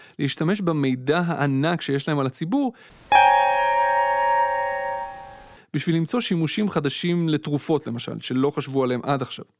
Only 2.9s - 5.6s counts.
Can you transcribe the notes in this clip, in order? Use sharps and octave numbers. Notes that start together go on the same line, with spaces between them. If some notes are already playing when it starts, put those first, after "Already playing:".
C5 C#5 G5 G#5 A#5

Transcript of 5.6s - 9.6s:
בשביל למצוא שימושים חדשים לתרופות למשל, שלא חשבו עליהם עד עכשיו.